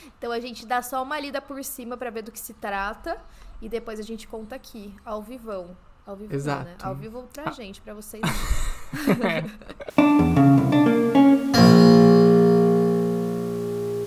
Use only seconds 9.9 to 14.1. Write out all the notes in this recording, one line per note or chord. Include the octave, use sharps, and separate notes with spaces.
D4
E2
C#3
C2
D4
A#3
C#4
A#1 A#3